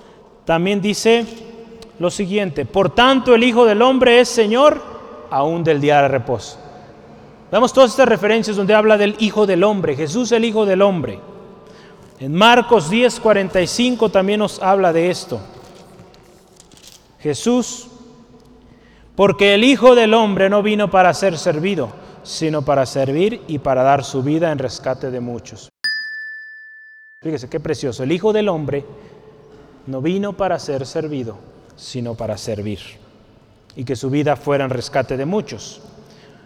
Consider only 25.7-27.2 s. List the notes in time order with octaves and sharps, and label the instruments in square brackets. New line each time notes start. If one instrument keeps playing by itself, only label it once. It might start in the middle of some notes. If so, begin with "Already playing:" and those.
[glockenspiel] A6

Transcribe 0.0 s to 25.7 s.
también dice lo siguiente, por tanto el Hijo del Hombre es Señor aún del día de reposo. Vemos todas estas referencias donde habla del Hijo del Hombre, Jesús el Hijo del Hombre. En Marcos 10, 45 también nos habla de esto. Jesús, porque el Hijo del Hombre no vino para ser servido, sino para servir y para dar su vida en rescate de muchos.